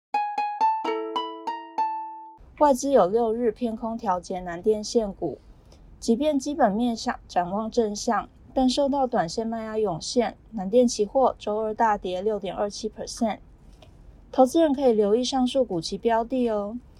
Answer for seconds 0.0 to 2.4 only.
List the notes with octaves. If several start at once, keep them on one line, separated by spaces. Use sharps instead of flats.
G#5
G#5
A5
E4 A4 A#5
B5
A#5
A5